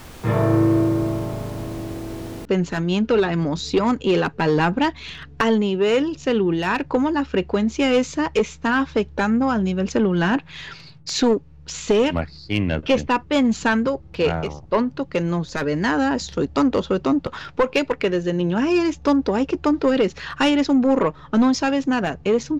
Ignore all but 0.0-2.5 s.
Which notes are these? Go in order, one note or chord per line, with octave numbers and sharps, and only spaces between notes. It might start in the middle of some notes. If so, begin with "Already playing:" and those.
F#1 E2 A2 A3 D5